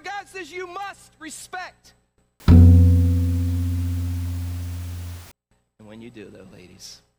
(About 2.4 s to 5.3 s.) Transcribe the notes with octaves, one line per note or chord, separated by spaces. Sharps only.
F2 B3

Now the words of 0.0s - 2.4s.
God says you must respect.